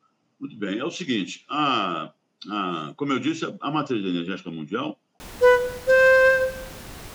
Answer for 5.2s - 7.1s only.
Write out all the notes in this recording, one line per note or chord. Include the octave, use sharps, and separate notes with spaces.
B4
C5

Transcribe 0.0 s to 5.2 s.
Muito bem, é o seguinte, a, a, como eu disse, a matriz energética mundial